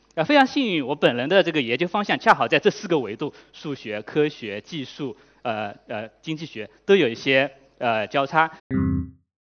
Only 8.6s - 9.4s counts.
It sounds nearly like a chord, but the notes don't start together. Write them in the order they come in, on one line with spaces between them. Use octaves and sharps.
C3 G2 E2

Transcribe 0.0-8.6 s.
啊，非常幸运，我本人的这个研究方向恰好在这四个维度：数学、科学、技术、呃呃经济学都有一些呃交叉。